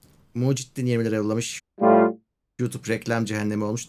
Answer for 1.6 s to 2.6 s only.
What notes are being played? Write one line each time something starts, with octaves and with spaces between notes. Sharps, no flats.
A2 G3 F4